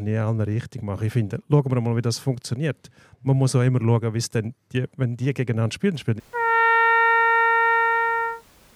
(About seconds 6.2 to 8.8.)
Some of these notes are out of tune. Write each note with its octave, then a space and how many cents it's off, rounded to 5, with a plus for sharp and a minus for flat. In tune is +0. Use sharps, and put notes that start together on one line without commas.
A#4 -25